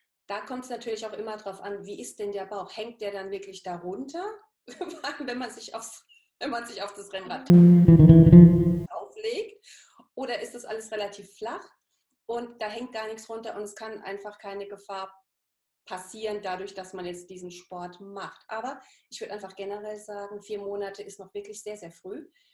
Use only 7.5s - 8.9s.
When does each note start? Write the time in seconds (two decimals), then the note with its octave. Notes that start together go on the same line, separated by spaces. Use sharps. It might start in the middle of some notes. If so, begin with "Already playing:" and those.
Already playing: F3
7.88 E3
7.99 D#3
8.09 E3
8.26 E3
8.33 F3